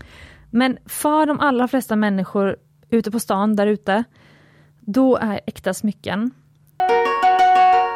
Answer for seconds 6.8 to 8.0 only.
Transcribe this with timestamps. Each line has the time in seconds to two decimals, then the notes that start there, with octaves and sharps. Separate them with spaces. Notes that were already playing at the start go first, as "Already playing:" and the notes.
Already playing: F#4 E5
6.89 A#4
7.05 C#5
7.22 F#4
7.39 F#4 F#5
7.55 C#5
7.73 A#4